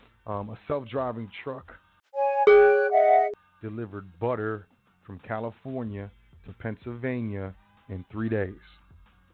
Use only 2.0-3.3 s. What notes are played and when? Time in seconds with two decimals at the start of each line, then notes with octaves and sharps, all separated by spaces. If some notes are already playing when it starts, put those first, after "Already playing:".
2.15 C#5 G#5
2.47 G#4 C#5 G5 F#6
2.91 D#5 E5 F#5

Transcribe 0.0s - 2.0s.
Um, a self-driving truck